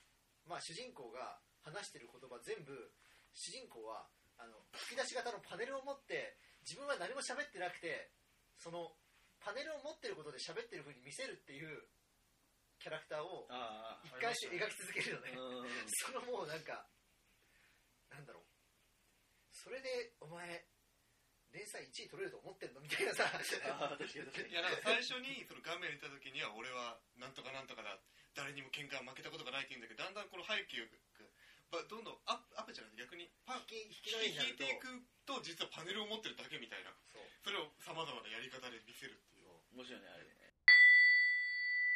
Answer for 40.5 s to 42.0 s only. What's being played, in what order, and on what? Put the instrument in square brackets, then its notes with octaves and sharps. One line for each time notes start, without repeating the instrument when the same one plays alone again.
[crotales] B6